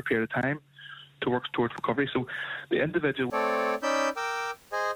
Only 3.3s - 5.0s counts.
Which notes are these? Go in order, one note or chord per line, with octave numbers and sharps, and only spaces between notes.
A3 C4 A4 C#5 D5
C#4 D#4 D5 B5 E6 G6
A#4 G5 D6 E6
G#4 C5 D#5 G#5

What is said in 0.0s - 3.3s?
period of time to work towards recovery. So the individual